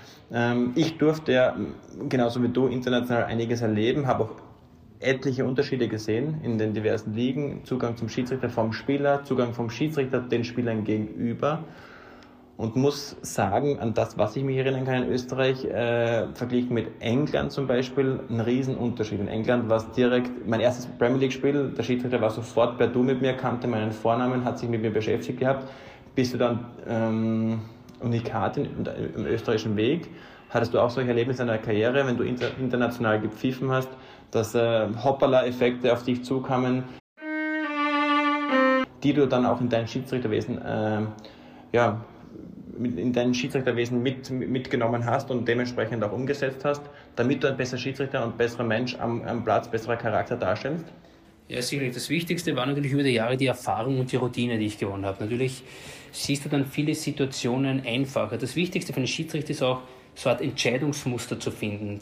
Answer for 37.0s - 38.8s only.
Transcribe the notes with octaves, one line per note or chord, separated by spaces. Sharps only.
D#4
D4
C4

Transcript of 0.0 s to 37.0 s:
Ähm, ich durfte ja, genauso wie du, international einiges erleben, habe auch etliche Unterschiede gesehen in den diversen Ligen. Zugang zum Schiedsrichter vom Spieler, Zugang vom Schiedsrichter den Spielern gegenüber und muss sagen, an das, was ich mich erinnern kann in Österreich, äh, verglichen mit England zum Beispiel, ein Riesenunterschied. In England war es direkt, mein erstes Premier League-Spiel, der Schiedsrichter war sofort per Du mit mir, kannte meinen Vornamen, hat sich mit mir beschäftigt gehabt, bis du dann ähm, Unikat im österreichischen Weg. Hattest du auch solche Erlebnisse in deiner Karriere, wenn du inter, international gepfiffen hast, dass äh, Hoppala-Effekte auf dich zukamen,